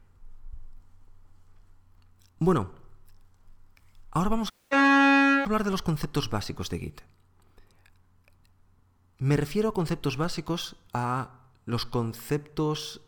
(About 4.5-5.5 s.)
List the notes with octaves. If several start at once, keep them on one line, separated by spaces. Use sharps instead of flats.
C#4